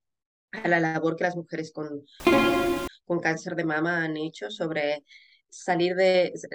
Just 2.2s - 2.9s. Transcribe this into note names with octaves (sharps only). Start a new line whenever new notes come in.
F4
C#4
F4